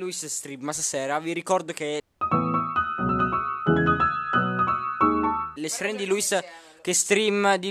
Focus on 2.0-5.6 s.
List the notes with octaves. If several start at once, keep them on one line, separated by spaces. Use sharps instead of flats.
D#6
A2 E3 B3 C#6 E6
C#6 E6
D#6 F#6
C#2 B2 F#3 F#6
E6
D#6 F#6
C#6 E6
E2 C#3 E3 G#3 F#6
G#6
D#6 F#6
E6 G#6
B2 F#3 B3 D#6 F#6
D#6
C#6 E6
D#2 D#3 G#3 C#6 E6
A5 C#6